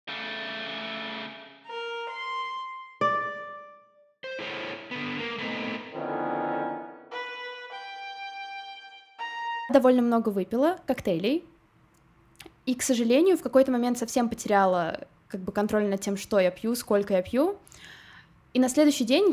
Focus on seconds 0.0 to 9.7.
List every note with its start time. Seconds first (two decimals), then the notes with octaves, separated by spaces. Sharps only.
0.08 C#3 A3
1.66 A#4
2.08 C6
3.01 D5
4.24 C5
4.39 E4 G#4 A4 C5 C#5
4.91 D3 B3
5.19 A#3
5.38 A3 B3 C4 D#4
5.94 F2 D3 D#3 B3 C#4 E4
7.11 B4
7.71 G5
9.18 A#5